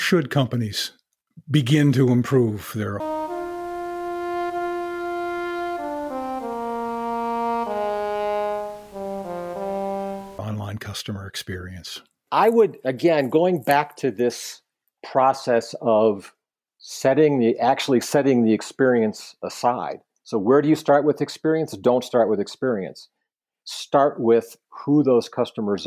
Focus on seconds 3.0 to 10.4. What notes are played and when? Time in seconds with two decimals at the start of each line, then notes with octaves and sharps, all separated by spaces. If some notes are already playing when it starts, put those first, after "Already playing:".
Already playing: D#4
3.28 F4
4.53 F4
5.79 D4
6.10 C4
6.42 A#3
7.67 G#3
8.93 G3
9.24 F3
9.56 G3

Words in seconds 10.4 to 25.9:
online customer experience? I would, again, going back to this process of setting the actually setting the experience aside. So, where do you start with experience? Don't start with experience. Start with who those customers